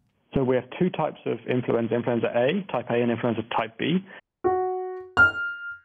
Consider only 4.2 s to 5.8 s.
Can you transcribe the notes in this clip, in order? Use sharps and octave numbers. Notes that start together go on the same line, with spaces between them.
F#4
F6